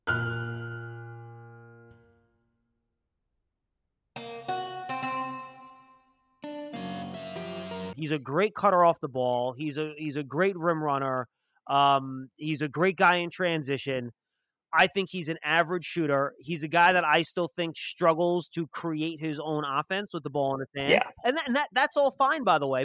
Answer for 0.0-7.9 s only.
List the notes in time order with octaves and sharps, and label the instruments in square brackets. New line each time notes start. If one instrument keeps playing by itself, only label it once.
[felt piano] A#2 F6 F#6
[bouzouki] A#3
F#4
C4
C4
[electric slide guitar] D4
[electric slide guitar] F#2 C#3 A#3 [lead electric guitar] D4 F5
[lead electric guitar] F#2 E5
[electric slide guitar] F3 G4
A#4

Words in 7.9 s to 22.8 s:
He's a great cutter off the ball. He's a he's a great rim runner. Um, he's a great guy in transition. I think he's an average shooter. He's a guy that I still think struggles to create his own offense with the ball in his hands. Yeah. And, that, and that that's all fine, by the way.